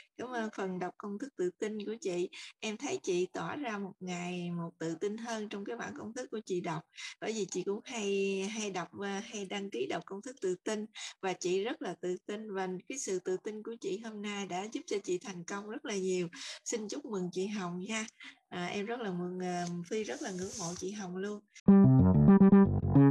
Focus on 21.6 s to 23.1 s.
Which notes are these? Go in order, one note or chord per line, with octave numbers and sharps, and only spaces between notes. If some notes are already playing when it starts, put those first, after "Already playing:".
G3
C3
F#2
D2
G3
G3
G3
G1
F#1
C#3